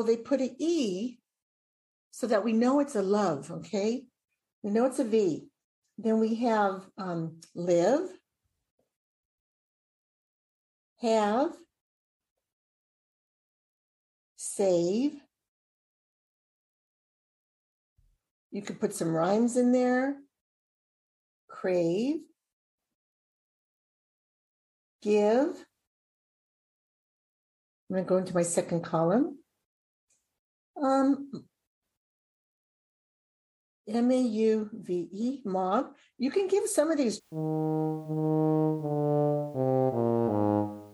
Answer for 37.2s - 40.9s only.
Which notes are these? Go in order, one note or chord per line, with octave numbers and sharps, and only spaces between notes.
D#3
D#3
D3
C3
A#2
G#2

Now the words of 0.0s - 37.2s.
they put an E so that we know it's a love. Okay. We know it's a V. Then we have um, live, have, save. You could put some rhymes in there. Crave, give. I'm going to go into my second column. Um, M-A-U-V-E, mauve. You can give some of these